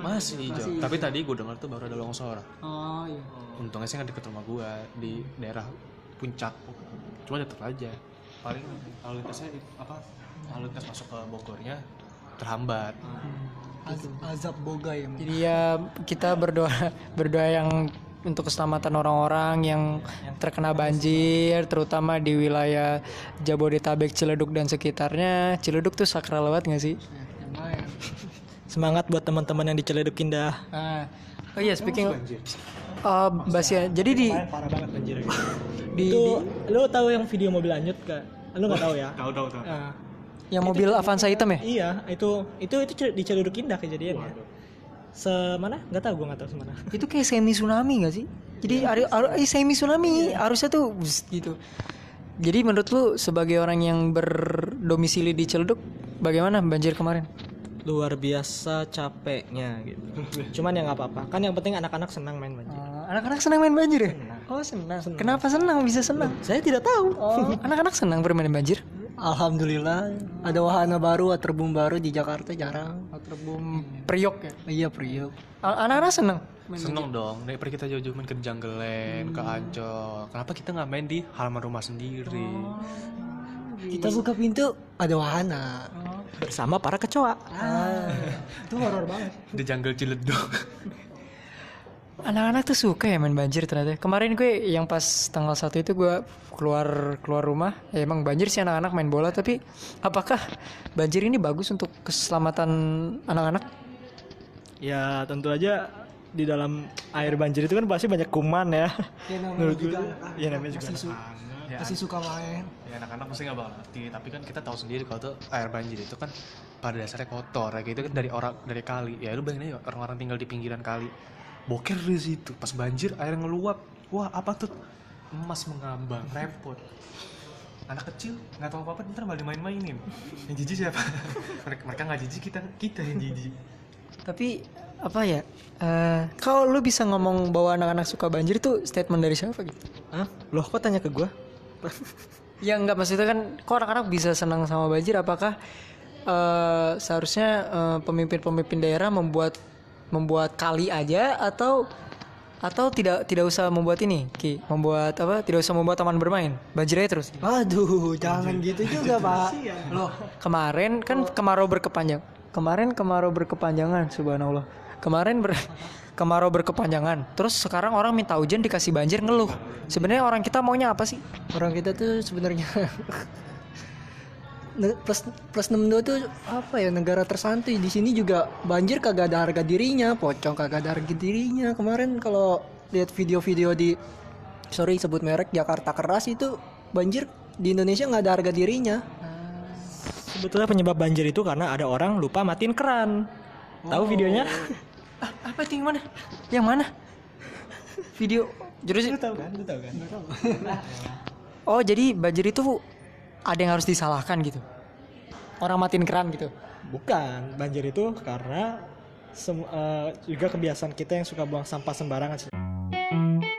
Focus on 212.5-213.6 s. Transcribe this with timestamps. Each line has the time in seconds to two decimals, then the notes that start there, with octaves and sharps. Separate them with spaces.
212.53 F#2
212.93 F#4
213.11 E3
213.42 A4